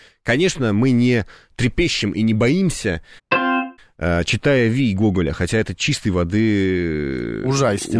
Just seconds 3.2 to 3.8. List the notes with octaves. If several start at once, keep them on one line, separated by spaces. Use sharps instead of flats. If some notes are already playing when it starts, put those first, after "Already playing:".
C4 F4 C5